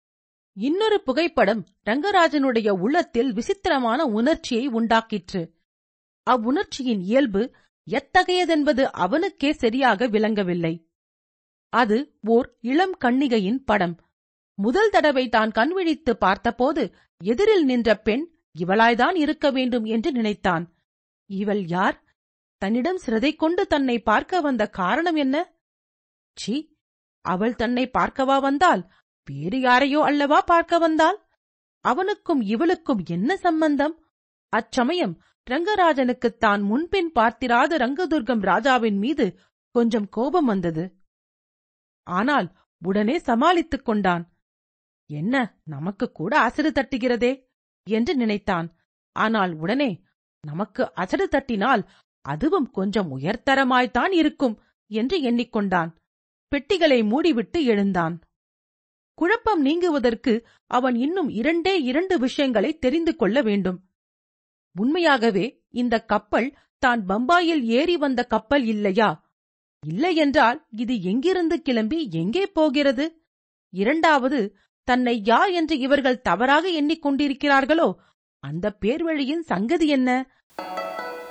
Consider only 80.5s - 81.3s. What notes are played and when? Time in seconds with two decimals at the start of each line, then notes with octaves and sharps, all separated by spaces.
80.58 F#3
80.77 E5
80.99 B4